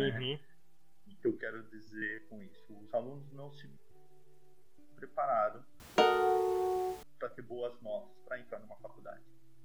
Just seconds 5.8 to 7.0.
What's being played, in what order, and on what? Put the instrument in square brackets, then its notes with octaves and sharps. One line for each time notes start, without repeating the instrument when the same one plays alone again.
[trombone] F#4 [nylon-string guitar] A4 F#5 [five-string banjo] A#4 D#5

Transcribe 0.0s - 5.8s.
uhum. né? O que eu quero dizer com isso? Os alunos não se prepararam